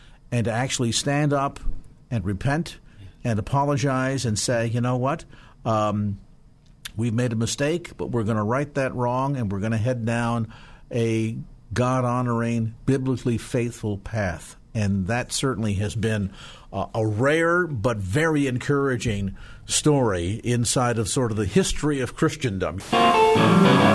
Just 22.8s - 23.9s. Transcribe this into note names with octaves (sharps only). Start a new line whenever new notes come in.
A#3 C4 F4 F#4
A4
A2 D3 E3 F#3 C#4 D4
F3 G3
C#3 F#3 B3 C#4 B4
G#2 E3 C#4 E4 G4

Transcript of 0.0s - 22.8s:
And to actually stand up and repent and apologize and say, you know what? Um, we've made a mistake, but we're going to right that wrong and we're going to head down a God honoring, biblically faithful path. And that certainly has been uh, a rare but very encouraging story inside of sort of the history of Christendom.